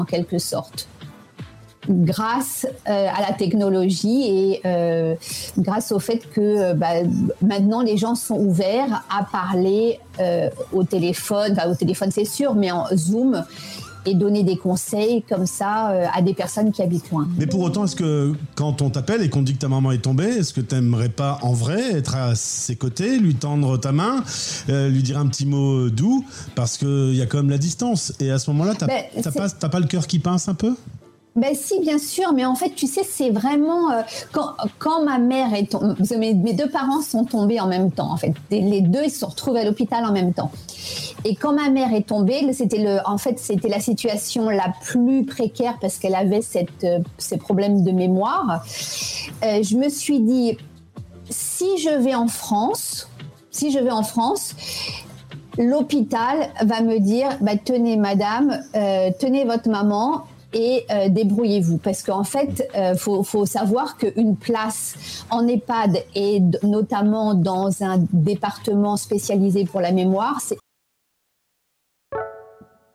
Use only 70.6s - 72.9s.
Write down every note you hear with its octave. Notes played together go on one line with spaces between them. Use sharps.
A4 C#5 E5 F#5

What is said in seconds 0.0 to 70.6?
quelque sorte. Grâce euh, à la technologie et euh, grâce au fait que bah, maintenant les gens sont ouverts à parler au téléphone, au téléphone c'est sûr, mais en Zoom et donner des conseils comme ça euh, à des personnes qui habitent loin. Mais pour autant, est-ce que quand on t'appelle et qu'on dit que ta maman est tombée, est-ce que tu n'aimerais pas en vrai être à ses côtés, lui tendre ta main, euh, lui dire un petit mot doux Parce qu'il y a quand même la distance. Et à ce moment-là, tu n'as ben, pas, pas le cœur qui pince un peu? Ben si, bien sûr, mais en fait, tu sais, c'est vraiment euh, quand, ma mère est tombée, mes, deux parents sont tombés en même temps. En fait, les deux ils se sont retrouvés à l'hôpital en même temps. Et quand ma mère est tombée, c'était le, en fait, c'était la situation la plus précaire parce qu'elle avait cette, euh, ces problèmes de mémoire. Euh, je me suis dit, si je vais en France, si je vais en France, l'hôpital va me dire, bah, tenez, madame, tenez votre maman et euh, débrouillez-vous parce qu'en fait, euh, faut, faut savoir qu'une place en EHPAD et notamment dans un département spécialisé pour la mémoire,